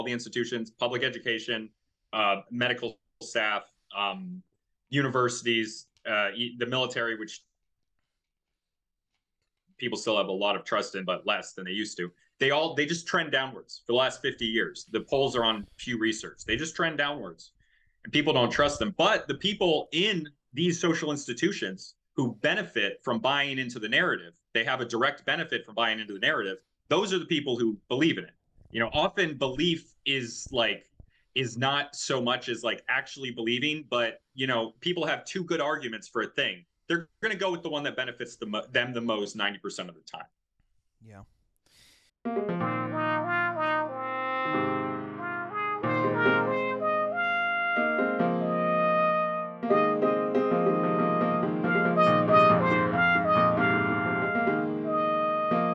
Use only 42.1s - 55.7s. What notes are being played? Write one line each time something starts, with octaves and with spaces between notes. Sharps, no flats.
A#3
G#3
F3
A#2 D#3 C4
D#4
F4
D#4
C4
D#3
G#2 C3
F4
G#4
A#2 D#3 C5
D#3 G#3
A#4
G#3 C4
C5
D#5
F5
A#3 D#4
G#3 C4
F3 A#3
D#5
A#3
D#3 G#3 D#5
G#3 C4 D#5
G#3 C4 D#5
F3 A#3
D#3 G#3
C3 F3
F3 A#3
F3 A#3
D#3 G#3
F3 A#3 F5
G#3
F3 A#3
D#5
A#2 D#3
G#2 C3 D#5
F2 A#2
C5
G#2
F2 F5
G#2
D#5
F2 A#2
G#2 C3 F5
G#2
G#2
C3 F3
G#3
A#3
D#3 G#3
D#5
F3 A#3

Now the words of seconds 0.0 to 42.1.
the institutions, public education, uh, medical staff, um, universities, uh, the military, which people still have a lot of trust in, but less than they used to they all they just trend downwards for the last 50 years. The polls are on pew research. They just trend downwards and people don't trust them. But the people in these social institutions who benefit from buying into the narrative they have a direct benefit from buying into the narrative those are the people who believe in it you know often belief is like is not so much as like actually believing but you know people have two good arguments for a thing they're going to go with the one that benefits the mo- them the most 90% of the time Yeah.